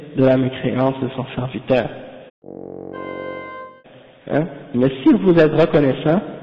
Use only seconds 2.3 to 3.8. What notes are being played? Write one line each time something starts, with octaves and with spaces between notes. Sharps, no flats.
F#1
G#2 B2 C5